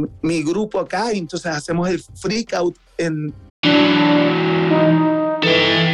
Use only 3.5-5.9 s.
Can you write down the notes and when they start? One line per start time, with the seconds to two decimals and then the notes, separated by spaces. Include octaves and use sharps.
3.64 E3 F#3 D4
4.70 D#4
5.43 E3 A4 G5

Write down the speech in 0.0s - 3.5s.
mi grupo acá, y entonces hacemos el freak out en,